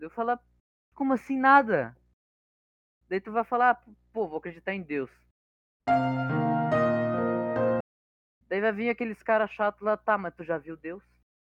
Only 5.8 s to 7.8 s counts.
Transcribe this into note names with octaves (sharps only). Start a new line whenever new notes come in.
C3 F5
D#3 A#3
A#2 D#5
F3 A#3
A#2 C5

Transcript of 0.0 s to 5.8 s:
Eu falar, como assim nada? Daí tu vai falar, pô, vou acreditar em Deus.